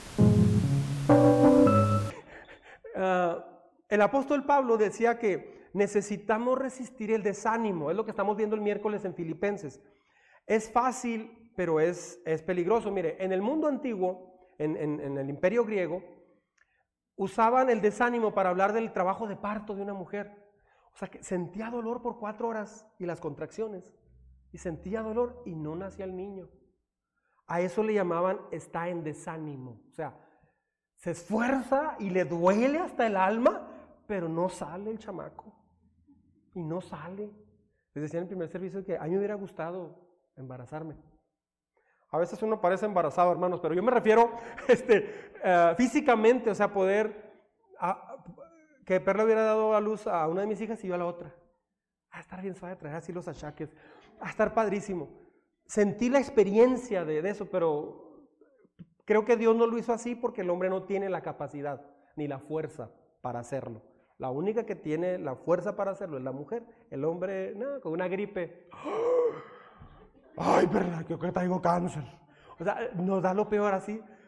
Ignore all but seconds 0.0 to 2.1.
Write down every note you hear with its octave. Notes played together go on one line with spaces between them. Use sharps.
E2 G#2 B2 F3 G#3
C#3
B2 D4 B4 C#5 G5
C4 D4 B4
G#2 C#5 E6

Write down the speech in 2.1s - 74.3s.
uh, el apóstol Pablo decía que necesitamos resistir el desánimo, es lo que estamos viendo el miércoles en Filipenses. Es fácil, pero es, es peligroso. Mire, en el mundo antiguo, en, en, el imperio griego, usaban el desánimo para hablar del trabajo de parto de una mujer. O sea, que sentía dolor por cuatro horas y las contracciones. Y sentía dolor y no nacía el niño. A eso le llamaban está en desánimo. O sea, se esfuerza y le duele hasta el alma, pero no sale el chamaco. Y no sale. Les decía en el primer servicio que a hubiera gustado embarazarme. A veces uno parece embarazado, hermanos, pero yo me refiero este, eh, físicamente, o sea, poder, que Perla hubiera dado a luz a una de mis hijas y yo a la otra. A estar bien suave, traer así los achaques, a estar padrísimo. Sentí la experiencia de, eso, pero creo que Dios no lo hizo así porque el hombre no tiene la capacidad ni la fuerza para hacerlo. La única que tiene la fuerza para hacerlo es la mujer. El hombre, no, con una gripe. Ay, verdad, que que tengo cáncer. O sea, nos da lo peor así.